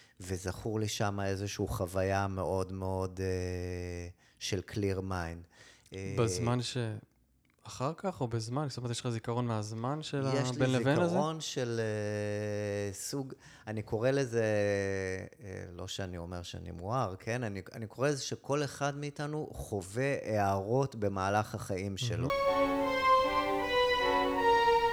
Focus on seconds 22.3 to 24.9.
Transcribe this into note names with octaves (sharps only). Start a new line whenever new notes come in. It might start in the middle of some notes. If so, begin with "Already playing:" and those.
Already playing: C#5 C#6
C#4 F#4 A4
C5 C6
D4 G4
B4 B5
C#4 F#4 A4
A#4 A#5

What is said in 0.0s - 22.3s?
וזכור לי שם איזושהי חוויה מאוד מאוד אה, של clear mind. בזמן ש... אחר כך או בזמן? זאת אומרת, יש לך זיכרון מהזמן של הבין לבין הזה? יש לי זיכרון של uh, סוג, אני קורא לזה, uh, לא שאני אומר שאני מואר, כן? אני, אני קורא לזה שכל אחד מאיתנו חווה הערות במהלך החיים שלו.